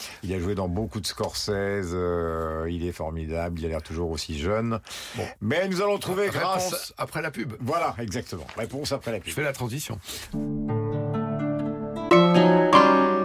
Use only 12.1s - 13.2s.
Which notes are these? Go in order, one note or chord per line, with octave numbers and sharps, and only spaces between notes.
F3 F4 D5 E5 C#7
F#3 D#4 G#5
F#3 G3 C#4 F4 C6 C#6